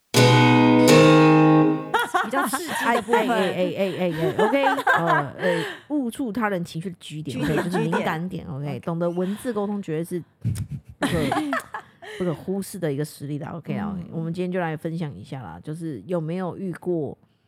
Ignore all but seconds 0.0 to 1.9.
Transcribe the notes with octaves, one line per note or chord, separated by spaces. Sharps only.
B2 G#3 B3 D#4
D#3 G#3 C4